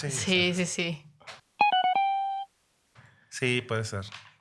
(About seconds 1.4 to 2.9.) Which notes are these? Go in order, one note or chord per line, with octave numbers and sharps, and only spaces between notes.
G#5
F#5
F#5
G5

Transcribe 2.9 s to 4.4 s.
Sí, puede ser.